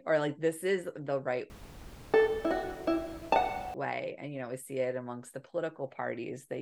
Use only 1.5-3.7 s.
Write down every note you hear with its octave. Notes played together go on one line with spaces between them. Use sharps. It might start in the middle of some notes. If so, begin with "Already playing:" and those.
A4
E4
F#4
E4
A5
F#5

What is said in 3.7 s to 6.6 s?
way. And you know, we see it amongst the political parties. They